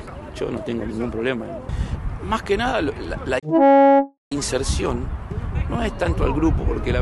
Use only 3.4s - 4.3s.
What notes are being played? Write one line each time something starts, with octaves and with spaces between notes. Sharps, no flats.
D#3
E4
C#4